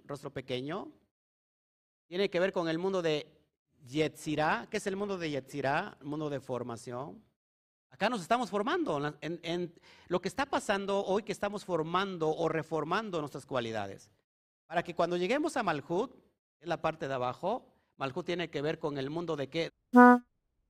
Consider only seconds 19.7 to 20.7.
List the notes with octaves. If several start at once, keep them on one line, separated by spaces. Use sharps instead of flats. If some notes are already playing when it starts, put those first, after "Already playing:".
B3